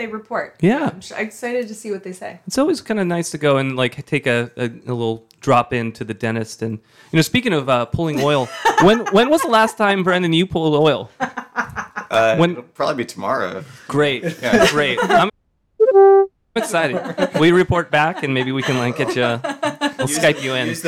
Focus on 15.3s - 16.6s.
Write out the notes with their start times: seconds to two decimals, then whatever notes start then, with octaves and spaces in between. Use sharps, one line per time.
15.80 A4
15.86 C5
15.93 G4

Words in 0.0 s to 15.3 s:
they report. Yeah. I'm excited to see what they say. It's always kind of nice to go and like take a, a, a little drop in to the dentist. And you know, speaking of uh, pulling oil, when when was the last time, Brendan, you pulled oil? Uh, When- it'll probably be tomorrow. Great, great. I'm